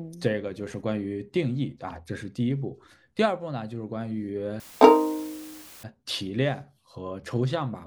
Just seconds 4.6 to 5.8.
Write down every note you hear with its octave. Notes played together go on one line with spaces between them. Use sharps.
C4 D#4 A#4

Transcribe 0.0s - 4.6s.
这个就是关于定义啊，这是第一步。第二步呢，就是关于